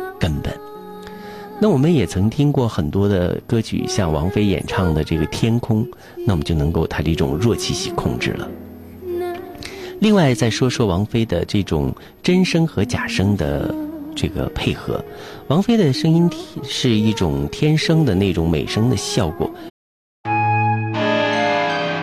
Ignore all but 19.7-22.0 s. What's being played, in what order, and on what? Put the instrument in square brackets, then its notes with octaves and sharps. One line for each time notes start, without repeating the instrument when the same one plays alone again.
[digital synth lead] A2 [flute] G#5
[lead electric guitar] G2 E3 [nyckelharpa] D4 G#4 [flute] D#5
[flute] F5 [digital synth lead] C7
[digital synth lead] G6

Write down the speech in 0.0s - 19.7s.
根本。那我们也曾听过很多的歌曲，像王菲演唱的这个《天空》，那我们就能够它的一种弱气息控制了。另外再说说王菲的这种真声和假声的这个配合，王菲的声音是一种天生的那种美声的效果，